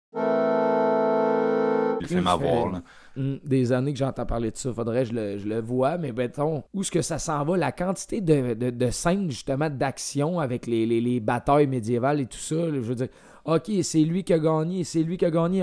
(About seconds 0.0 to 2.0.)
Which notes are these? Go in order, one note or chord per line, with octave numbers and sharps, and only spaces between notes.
E3 A3 C4 A4 A#4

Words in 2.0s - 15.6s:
le film à voir, là. Hum, des années que j'entends parler de ça. Faudrait que je le, vois. Mais mettons, où est-ce que ça s'en va? La quantité de, de, scènes, justement, d'action avec les, les, les batailles médiévales et tout ça. je veux dire, OK, c'est lui qui a gagné, c'est lui qui a gagné.